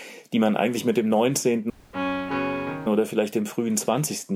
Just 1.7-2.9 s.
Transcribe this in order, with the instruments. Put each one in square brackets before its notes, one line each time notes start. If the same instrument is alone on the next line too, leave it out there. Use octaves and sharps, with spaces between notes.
[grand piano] F#2 [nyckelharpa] C#4
[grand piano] C#3 B3 F#4 [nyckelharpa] C#4
[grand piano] D#3